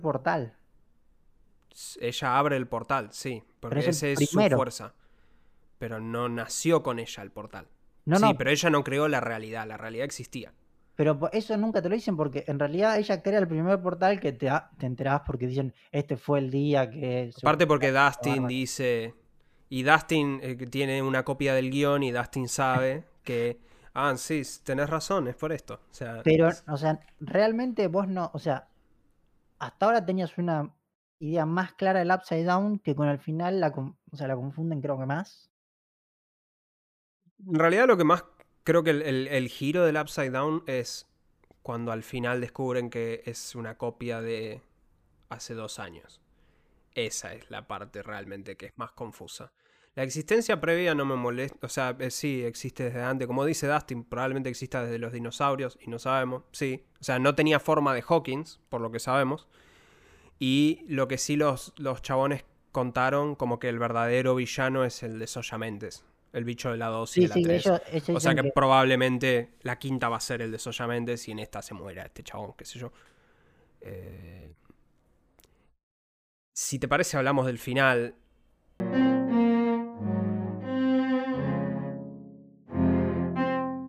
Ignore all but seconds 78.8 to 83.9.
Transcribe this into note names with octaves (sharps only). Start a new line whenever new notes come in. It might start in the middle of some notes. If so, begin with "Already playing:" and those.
Already playing: A#2 F#3
C4
A#3
G#2 F#3
C4
F2 C#3 G#3
F2 C3 F3 G#3
C4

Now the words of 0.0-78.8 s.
portal. Ella abre el portal, sí, porque esa es su fuerza. Pero no nació con ella el portal. No, sí, pero ella no creó la realidad, la realidad existía. Pero eso nunca te lo dicen porque en realidad ella crea el primer portal que te, te enterás porque dicen, este fue el día que... Aparte porque Dustin dice... Y Dustin eh, tiene una copia del guion y Dustin sabe que... Ah, sí, tenés razón, es por esto. O sea, Pero, o sea, realmente vos no... O sea, hasta ahora tenías una idea más clara del Upside Down que con el final la, o sea, la confunden creo que más. En realidad lo que más creo que el, giro del Upside Down es cuando al final descubren que es una copia de hace dos años. Esa es la parte realmente que es más confusa. La existencia previa no me molesta, o sea, eh, sí, existe desde antes. Como dice Dustin, probablemente exista desde los dinosaurios y no sabemos, sí. O sea, no tenía forma de Hawkins, por lo que sabemos. Y lo que sí los, los chabones contaron, como que el verdadero villano es el de Soya Mentes el bicho de la 2 y la 3. o sea que, probablemente la quinta va a ser el de Soya Méndez y en esta se muera este chabón, qué sé yo. Eh, si te parece, hablamos del final.